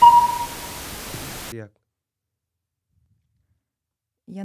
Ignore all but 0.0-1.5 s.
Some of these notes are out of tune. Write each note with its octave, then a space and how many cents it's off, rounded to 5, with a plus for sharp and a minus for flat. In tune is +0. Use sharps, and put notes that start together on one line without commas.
A#5 +30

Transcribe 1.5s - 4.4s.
як? Я